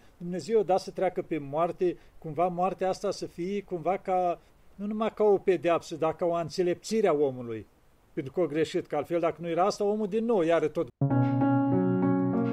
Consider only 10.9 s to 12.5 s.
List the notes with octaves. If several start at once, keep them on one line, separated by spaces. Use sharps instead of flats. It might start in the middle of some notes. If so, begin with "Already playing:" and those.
C#3
B2 C#4
C#4
F#3
C#4
A#3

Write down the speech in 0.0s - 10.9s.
Dumnezeu o da să treacă pe moarte, cumva moartea asta să fie cumva ca, nu numai ca o pedeapsă, dar ca o înțelepțire a omului. Pentru că o greșit, că altfel dacă nu era asta, omul din nou iară tot